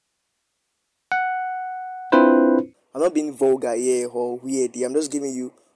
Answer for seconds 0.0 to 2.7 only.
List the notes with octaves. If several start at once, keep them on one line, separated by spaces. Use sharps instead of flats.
F#5
C4 D4 E4 F4 B4 C5